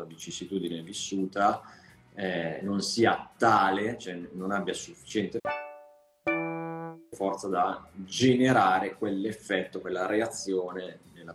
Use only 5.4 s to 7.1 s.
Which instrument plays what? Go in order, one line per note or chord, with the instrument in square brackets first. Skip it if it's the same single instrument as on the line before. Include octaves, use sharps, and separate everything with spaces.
[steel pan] D5 F#5 A5
[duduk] E3 [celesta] E4 D7 [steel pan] D5 F#5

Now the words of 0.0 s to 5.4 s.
vicissitudine vissuta eh, non sia tale, cioè non abbia sufficiente